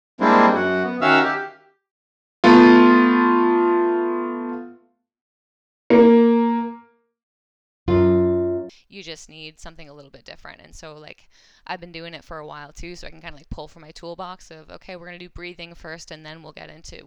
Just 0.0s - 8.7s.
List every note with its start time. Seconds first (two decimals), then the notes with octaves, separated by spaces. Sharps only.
0.20 G3 G#3 A#3 C4 D4 E4
0.54 F#2 F#4
0.84 B3
1.01 D#3 C#4 F#4 E5 F5 E6
1.23 G4
2.44 A3 B3 F4
5.90 A#3
7.88 F#2 F4